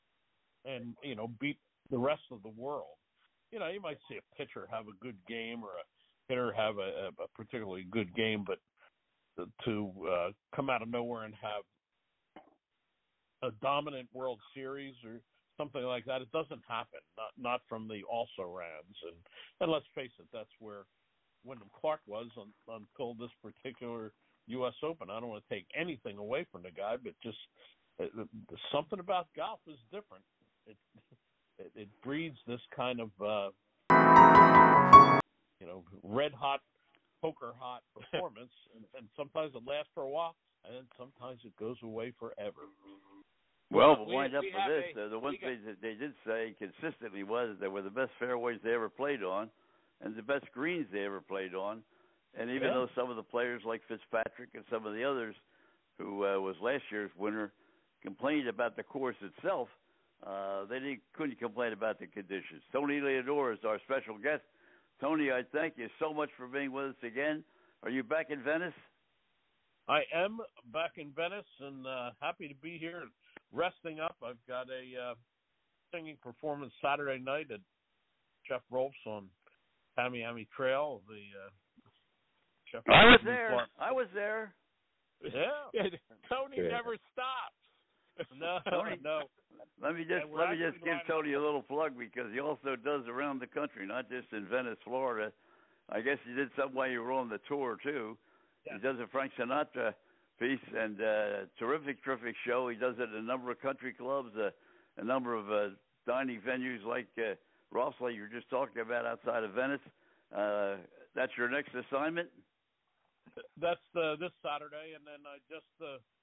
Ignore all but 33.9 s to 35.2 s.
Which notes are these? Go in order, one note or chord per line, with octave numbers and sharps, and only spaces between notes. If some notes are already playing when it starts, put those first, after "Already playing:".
Already playing: E3 A3 C4 D#4 F#4 B5
A#5
B5
B5
C#3 F#3 B3
C#6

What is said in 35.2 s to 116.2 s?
you know red hot, poker hot performance, and, and sometimes it lasts for a while, and then sometimes it goes away forever. Well, Well, we'll wind we- up we with this. a- uh, the one we got- thing that they did say consistently was they were the best fairways they ever played on, and the best greens they ever played on. And even Yeah. though some of the players like Fitzpatrick and some of the others, who uh, was last year's winner, complained about the course itself, uh, they didn't, couldn't complain about the conditions. Tony Leodora is our special guest. Tony, I thank you so much for being with us again. Are you back in Venice? I am back in Venice and uh, happy to be here, resting up. I've got a uh, singing performance Saturday night at Jeff Rolfs on Tamiami Trail. The uh, Jeff I was there. Park. I was there. Yeah. Tony Yeah. never stops. No, Tony- no. Let me just let me just give Tony a little plug because he also does around the country, not just in Venice, Florida. I guess you did some while you were on the tour too. Yeah. He does a Frank Sinatra piece and uh, terrific, terrific show. He does it at a number of country clubs, uh, a number of uh, dining venues like uh, you were just talking about outside of Venice. Uh, that's your next assignment. That's uh, this Saturday, and then I just uh,